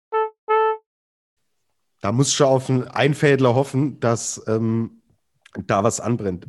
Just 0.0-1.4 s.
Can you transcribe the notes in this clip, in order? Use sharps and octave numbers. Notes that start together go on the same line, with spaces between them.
A4
A4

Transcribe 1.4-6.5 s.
da muss schon auf einen Einfädler hoffen, dass ähm, da was anbrennt.